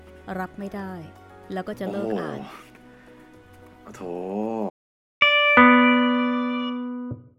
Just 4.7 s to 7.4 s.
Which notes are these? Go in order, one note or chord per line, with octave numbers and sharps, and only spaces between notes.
D5
B3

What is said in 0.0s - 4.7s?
รับไม่ได้แล้วก็จะเลิกอ่านโอ้โถ